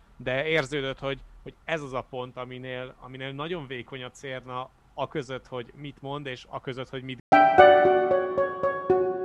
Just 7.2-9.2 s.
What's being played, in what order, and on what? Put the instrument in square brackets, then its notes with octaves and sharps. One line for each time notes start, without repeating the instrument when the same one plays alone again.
[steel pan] D4 E5 G5
F#4 D5 F#5
F#4
C#5
C#5
C#5
F#4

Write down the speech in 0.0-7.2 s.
de érződött, hogy, hogy ez az a pont, aminél, aminél nagyon vékony a cérna a között, hogy mit mond, és a között, hogy mit